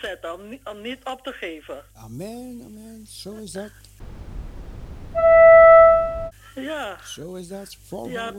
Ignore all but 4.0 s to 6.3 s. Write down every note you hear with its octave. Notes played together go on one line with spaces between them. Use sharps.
E5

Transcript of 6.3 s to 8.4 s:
Ja, Zo is dat. Volhouden,